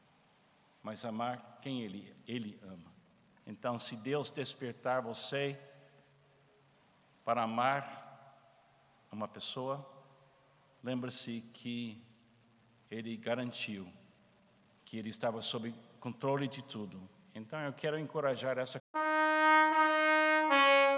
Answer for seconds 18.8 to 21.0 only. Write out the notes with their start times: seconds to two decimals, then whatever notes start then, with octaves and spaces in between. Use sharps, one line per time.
18.95 D#4
19.72 D#4
20.50 C#4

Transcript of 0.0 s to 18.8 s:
mas amar quem Ele, ele ama. Então, se Deus despertar você para amar uma pessoa, lembre-se que ele garantiu que ele estava sob controle de tudo. Então eu quero encorajar essa